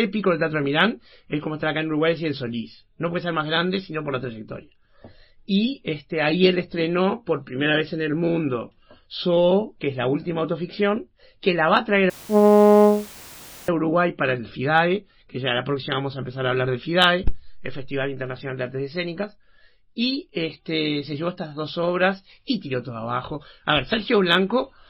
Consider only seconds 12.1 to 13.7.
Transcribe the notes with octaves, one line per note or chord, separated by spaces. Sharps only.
G#3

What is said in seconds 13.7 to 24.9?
a Uruguay para el FIDAE, que ya la próxima vamos a empezar a hablar del FIDAE, el Festival Internacional de Artes Escénicas, y este se llevó estas dos obras y tiró todo abajo. A ver, Sergio Blanco,